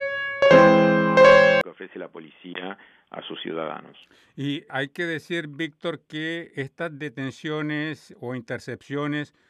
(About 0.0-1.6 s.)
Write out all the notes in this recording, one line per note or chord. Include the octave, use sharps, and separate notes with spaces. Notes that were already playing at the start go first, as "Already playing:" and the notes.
Already playing: C#5
C#5
E3 G#3 C4 C5
C5
C#5